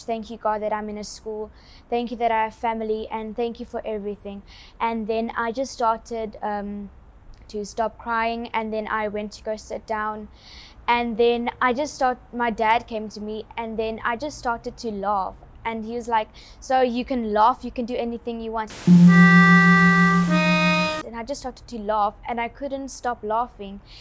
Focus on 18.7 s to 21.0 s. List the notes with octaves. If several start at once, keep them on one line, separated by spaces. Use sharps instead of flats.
F3
G4
D#4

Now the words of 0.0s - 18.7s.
Thank you, God, that I'm in a school. Thank you that I have family, and thank you for everything." And then I just started. Um, to stop crying and then I went to go sit down and then I just started, my dad came to me and then I just started to laugh. And he was like, So you can laugh, you can do anything you want.